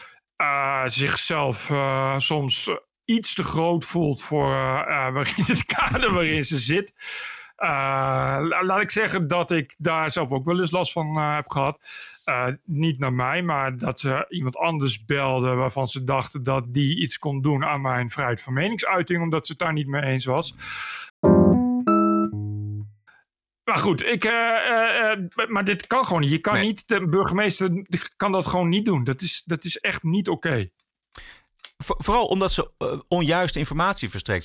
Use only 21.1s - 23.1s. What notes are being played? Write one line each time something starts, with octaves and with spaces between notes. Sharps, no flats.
E2 G2 F3 G3 G#3
B3
G#3 E4 E6
G#2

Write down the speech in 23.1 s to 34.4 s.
Maar goed, ik, maar dit kan gewoon niet. Je kan niet, de burgemeester kan dat gewoon niet doen. Dat is, dat is echt niet oké. Vo- vooral omdat ze onjuiste informatie verstrekt.